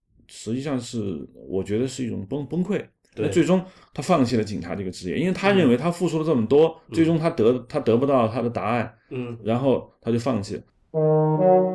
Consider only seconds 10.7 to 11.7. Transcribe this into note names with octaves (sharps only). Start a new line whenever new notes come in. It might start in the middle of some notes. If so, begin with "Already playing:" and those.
D#3
F#3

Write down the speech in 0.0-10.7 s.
实际上是我觉得是一种崩崩溃。那最终他放弃了警察这个职业，因为他认为他付出了这么多，最终他得他得不到他的答案，嗯然后他就放弃了。